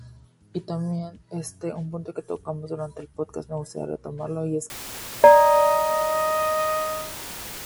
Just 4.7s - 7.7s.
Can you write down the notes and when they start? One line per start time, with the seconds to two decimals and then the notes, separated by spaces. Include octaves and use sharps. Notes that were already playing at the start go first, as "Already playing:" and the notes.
5.24 D5 D#5 A#5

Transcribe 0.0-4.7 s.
Y también este, un punto que tocamos durante el podcast me gustaría retomarlo y es